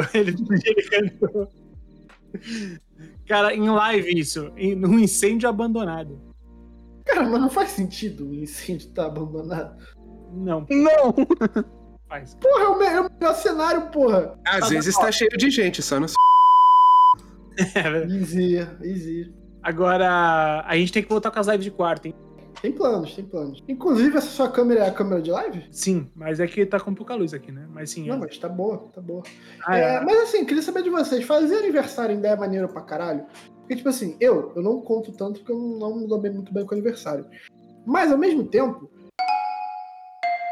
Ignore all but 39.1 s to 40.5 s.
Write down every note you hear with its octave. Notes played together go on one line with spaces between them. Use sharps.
F#5
G#5
F5